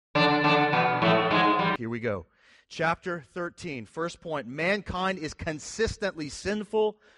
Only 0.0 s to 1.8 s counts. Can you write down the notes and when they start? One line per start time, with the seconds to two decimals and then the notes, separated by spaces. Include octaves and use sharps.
0.15 D3 D4
0.44 D3 D4
0.72 B2 B3
1.02 A2 A3
1.31 G#2 G#3
1.59 G3